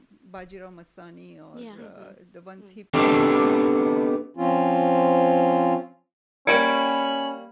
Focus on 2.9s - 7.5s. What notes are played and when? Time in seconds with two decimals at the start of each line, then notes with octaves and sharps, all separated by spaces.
2.94 B3 C4 D4 D#4 G4 A4
4.37 F3 C4 C#4 F4
6.47 G3 A#3 C#4 G5 B5 G#6 C#7 D7